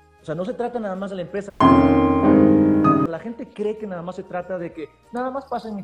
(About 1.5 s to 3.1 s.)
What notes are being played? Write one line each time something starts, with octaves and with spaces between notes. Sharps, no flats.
F2 D#3 A#3 C#4 C6
G2 D#3 G#3 C4 D#4
C#3 G3 D#6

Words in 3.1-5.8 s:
La gente cree que nada más se trata de que nada más pasa en mi